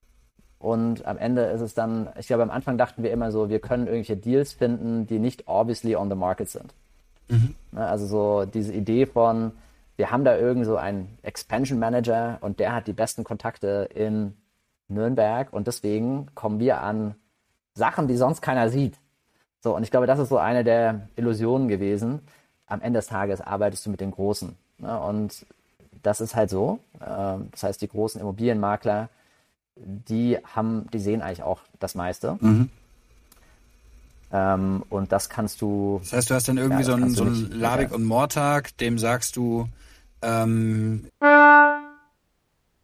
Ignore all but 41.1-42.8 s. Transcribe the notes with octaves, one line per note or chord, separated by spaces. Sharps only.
D4